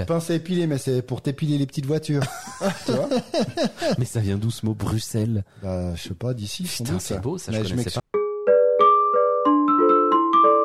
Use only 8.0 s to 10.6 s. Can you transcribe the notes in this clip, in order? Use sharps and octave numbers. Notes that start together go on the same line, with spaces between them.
G#4
B4 D5
G#4 D6
B4 D5
D4 C6
E6
F4 A4 C5
E6
E4 C6
D6
A4 D5